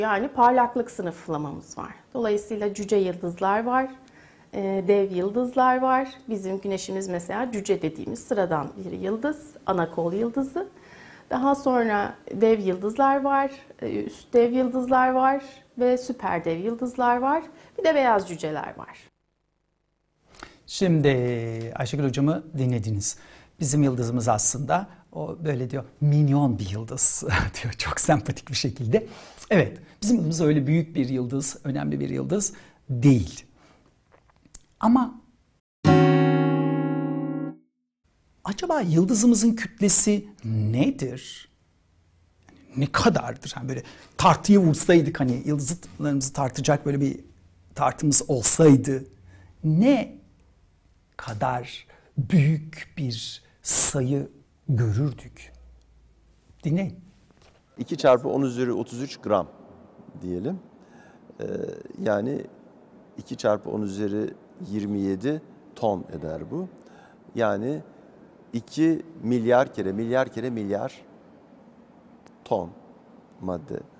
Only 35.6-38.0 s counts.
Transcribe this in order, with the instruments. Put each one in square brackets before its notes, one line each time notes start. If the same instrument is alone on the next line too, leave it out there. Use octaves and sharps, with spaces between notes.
[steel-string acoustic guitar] D#3 C4 C#4 F#4